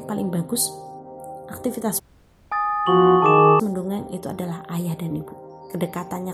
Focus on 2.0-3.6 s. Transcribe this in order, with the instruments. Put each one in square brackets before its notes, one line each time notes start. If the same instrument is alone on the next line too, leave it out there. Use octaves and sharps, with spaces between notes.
[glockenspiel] G#5 D#6 A6
[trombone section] E2 F3 F#4 [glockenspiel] C#6 F#7
[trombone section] D#3 G#4 [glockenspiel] A5 D6 E7